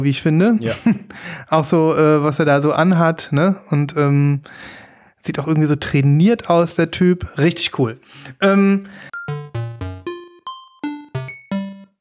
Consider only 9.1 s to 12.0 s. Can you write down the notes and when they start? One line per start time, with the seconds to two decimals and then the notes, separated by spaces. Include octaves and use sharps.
9.14 F6
9.28 D3
9.55 A#2
9.81 F#2
10.07 F4
10.47 C6
10.84 D4
11.15 C3
11.28 C#7
11.52 G3